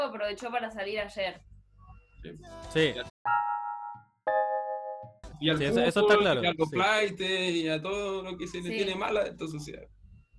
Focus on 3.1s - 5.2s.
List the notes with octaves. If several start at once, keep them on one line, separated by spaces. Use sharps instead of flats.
G#5 A#5 E6 F6
C5 D#5 G#5 A6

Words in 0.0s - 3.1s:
aprovechó para salir ayer. Sí,